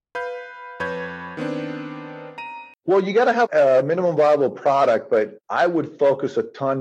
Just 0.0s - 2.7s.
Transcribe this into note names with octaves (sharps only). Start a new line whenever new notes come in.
B4 F5 G6
F2 B4 C#5 G6 G#6
D#3 B3 C4 D4
A#5 D#7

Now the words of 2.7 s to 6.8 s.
Well, you got to have a minimum viable product, but I would focus a ton